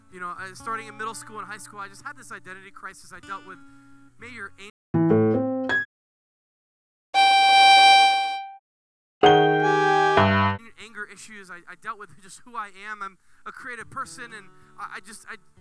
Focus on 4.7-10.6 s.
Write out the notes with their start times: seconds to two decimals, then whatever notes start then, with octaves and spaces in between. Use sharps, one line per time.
4.94 E3
5.10 A2
5.34 C4
5.69 G#6
7.15 G5
9.23 D#3 G#4 C#5 F#5 G5 G7
9.63 G4 G#5
10.17 G2 E5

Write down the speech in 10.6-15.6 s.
anger issues. I, I dealt with just who I am. I'm a creative person, and I, I just I